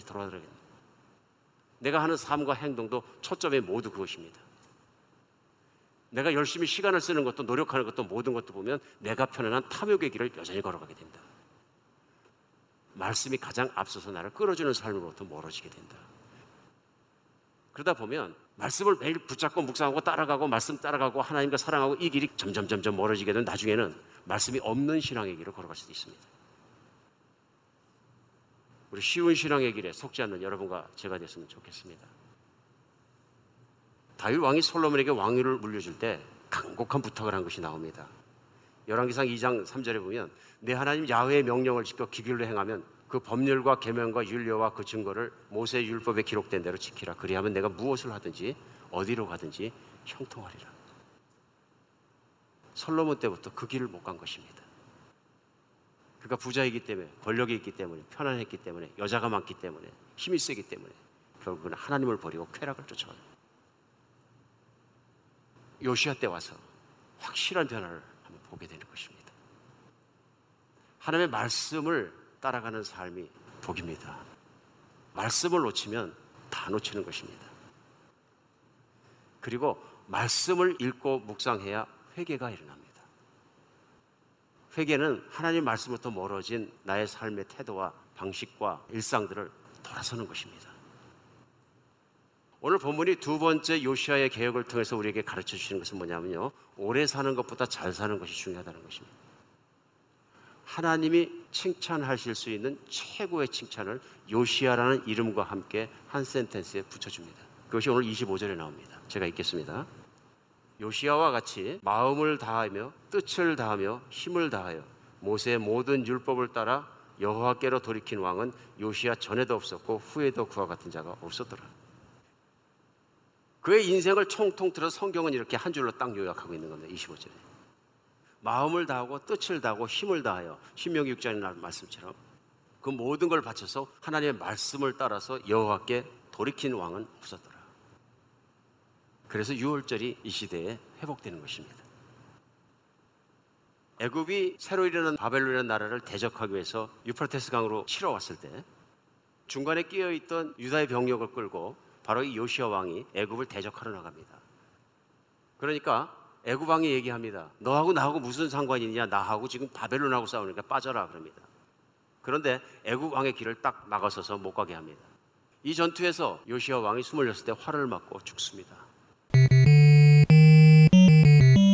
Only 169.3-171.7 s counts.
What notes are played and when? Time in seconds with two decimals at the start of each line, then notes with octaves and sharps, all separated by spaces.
169.34 C3
169.50 C3
169.66 D3
170.30 D#3
170.93 F#3
171.08 D#3
171.25 D3
171.41 C3
171.56 G3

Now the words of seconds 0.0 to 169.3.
돌아가겠다. 내가 하는 삶과 행동도 초점이 모두 그것입니다. 내가 열심히 시간을 쓰는 것도 노력하는 것도 모든 것도 보면 내가 편안한 탐욕의 길을 여전히 걸어가게 된다. 말씀이 가장 앞서서 나를 끌어주는 삶으로부터 멀어지게 된다. 그러다 보면 말씀을 매일 붙잡고 묵상하고 따라가고 말씀 따라가고 하나님과 사랑하고 이 길이 점점 점점 멀어지게 되면 나중에는 말씀이 없는 신앙의 길을 걸어갈 수도 있습니다. 우리 쉬운 신앙의 길에 속지 않는 여러분과 제가 됐으면 좋겠습니다. 다윗 왕이 솔로몬에게 왕위를 물려줄 때 강곡한 부탁을 한 것이 나옵니다. 열왕기상 2장 3절에 보면 내 하나님 야훼의 명령을 지켜 기길로 행하면 그 법률과 계명과 윤례와 그 증거를 모세 율법에 기록된 대로 지키라. 그리하면 내가 무엇을 하든지 어디로 가든지 형통하리라. 솔로몬 때부터 그 길을 못간 것입니다. 그가 부자이기 때문에 권력이 있기 때문에 편안했기 때문에 여자가 많기 때문에 힘이 세기 때문에 결국은 하나님을 버리고 쾌락을 쫓아가요. 요시아 때 와서 확실한 변화를 한번 보게 되는 것입니다. 하나님의 말씀을 따라가는 삶이 복입니다. 말씀을 놓치면 다 놓치는 것입니다. 그리고 말씀을 읽고 묵상해야 회개가 일어납니다. 회개는 하나님 말씀부터 멀어진 나의 삶의 태도와 방식과 일상들을 돌아서는 것입니다. 오늘 본문이 두 번째 요시아의 개혁을 통해서 우리에게 가르쳐 주시는 것은 뭐냐면요. 오래 사는 것보다 잘 사는 것이 중요하다는 것입니다. 하나님이 칭찬하실 수 있는 최고의 칭찬을 요시아라는 이름과 함께 한 센텐스에 붙여줍니다. 그것이 오늘 25절에 나옵니다. 제가 읽겠습니다. 요시아와 같이 마음을 다하며 뜻을 다하며 힘을 다하여 모세의 모든 율법을 따라 여호와께로 돌이킨 왕은 요시아 전에도 없었고 후에도 그와 같은 자가 없었더라. 그의 인생을 총통 틀어 성경은 이렇게 한 줄로 딱 요약하고 있는 겁니다. 25절에. 마음을 다하고 뜻을 다하고 힘을 다하여 신명기 6장의 말씀처럼 그 모든 걸 바쳐서 하나님의 말씀을 따라서 여호와께 돌이킨 왕은 없었더라. 그래서 6월절이 이 시대에 회복되는 것입니다. 애굽이 새로 일어난 바벨론이라는 나라를 대적하기 위해서 유프라테스 강으로 치러 왔을 때 중간에 끼어 있던 유다의 병력을 끌고 바로 이 요시아 왕이 애굽을 대적하러 나갑니다. 그러니까 애굽 왕이 얘기합니다. 너하고 나하고 무슨 상관이 있냐? 나하고 지금 바벨론하고 싸우니까 빠져라 그럽니다. 그런데 애굽 왕의 길을 딱 막아서서 못 가게 합니다. 이 전투에서 요시아 왕이 26대 활을 맞고 죽습니다.